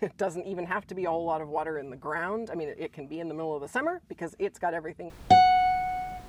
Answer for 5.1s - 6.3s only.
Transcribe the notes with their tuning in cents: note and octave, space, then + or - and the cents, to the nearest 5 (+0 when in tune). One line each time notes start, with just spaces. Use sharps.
F#5 -5